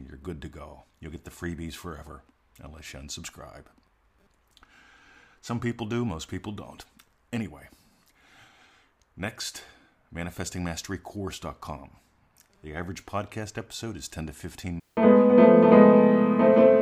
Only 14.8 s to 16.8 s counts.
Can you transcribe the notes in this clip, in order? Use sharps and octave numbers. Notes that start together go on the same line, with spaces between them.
A3
G#3 B3
B3
F3 A3
A3
G#3 B3
A3 C4
A3 C4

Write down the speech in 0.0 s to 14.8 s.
and you're good to go. You'll get the freebies forever unless you unsubscribe. Some people do, most people don't. Anyway, next, manifestingmasterycourse.com. The average podcast episode is 10 to 15